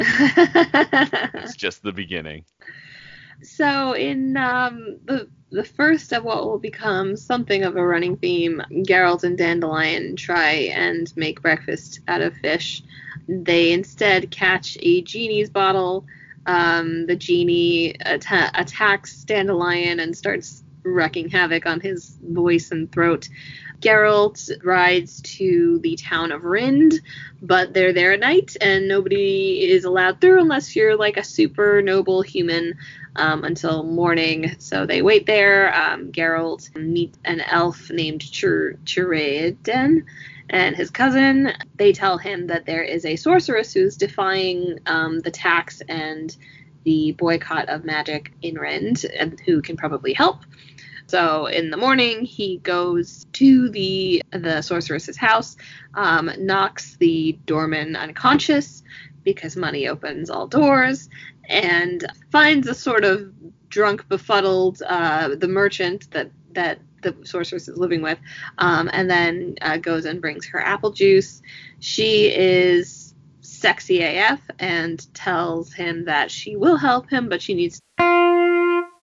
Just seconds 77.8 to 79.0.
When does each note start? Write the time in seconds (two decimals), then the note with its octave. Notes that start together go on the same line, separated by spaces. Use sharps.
77.99 F4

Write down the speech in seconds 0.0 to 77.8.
And it's just the beginning. so in um, the the first of what will become something of a running theme, Geralt and Dandelion try and make breakfast out of fish. They instead catch a genie's bottle. Um, the genie atta- attacks Dandelion and starts wreaking havoc on his voice and throat. Geralt rides to the town of Rinde, but they're there at night and nobody is allowed through unless you're like a super noble human um, until morning. So they wait there. Um, Geralt meets an elf named Chir- Chireadan and his cousin. They tell him that there is a sorceress who's defying um, the tax and the boycott of magic in Rinde and who can probably help. So in the morning, he goes to the the sorceress's house, um, knocks the doorman unconscious because money opens all doors, and finds a sort of drunk, befuddled uh, the merchant that that the sorceress is living with, um, and then uh, goes and brings her apple juice. She is sexy AF and tells him that she will help him, but she needs